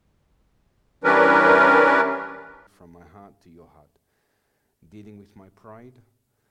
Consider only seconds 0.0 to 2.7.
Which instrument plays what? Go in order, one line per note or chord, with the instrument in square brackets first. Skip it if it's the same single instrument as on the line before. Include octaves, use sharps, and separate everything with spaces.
[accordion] E3 G3 C#4 D4 A#4 B4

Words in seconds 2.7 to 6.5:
from my heart to your heart, dealing with my pride,